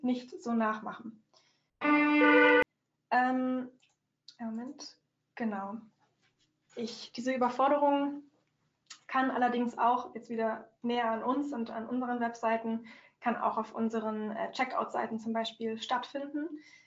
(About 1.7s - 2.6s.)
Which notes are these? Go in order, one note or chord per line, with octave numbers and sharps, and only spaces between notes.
D4
B4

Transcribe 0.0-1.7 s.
Nicht so nachmachen.